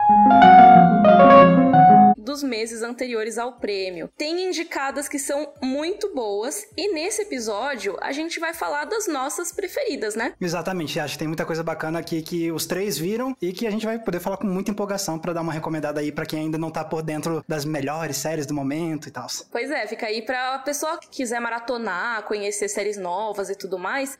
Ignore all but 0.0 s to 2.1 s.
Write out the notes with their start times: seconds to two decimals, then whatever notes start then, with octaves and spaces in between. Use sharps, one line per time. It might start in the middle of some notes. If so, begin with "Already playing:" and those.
Already playing: G#5
0.09 G#3
0.26 C4 F5
0.42 F#3 F#5
0.58 A#3 F5
0.75 F3
0.91 G#3
1.05 D#5
1.08 F#3 F5
1.19 C#5
1.24 C4
1.30 C#5
1.41 F3
1.57 C4
1.73 D#3 F#5
1.90 G#3